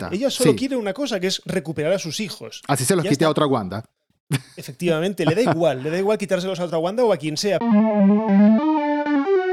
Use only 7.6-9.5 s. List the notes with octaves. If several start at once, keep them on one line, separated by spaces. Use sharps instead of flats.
A#3
G#3
A3
G#3
G3
G#3
A3
G3
G#3
A3
D4
D#4
D4
D4
C#4
G4
F#4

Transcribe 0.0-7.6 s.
Ella solo quiere una cosa, que es recuperar a sus hijos. Así se los quite a otra Wanda. Efectivamente, le da igual, le da igual quitárselos a otra Wanda o a quien sea,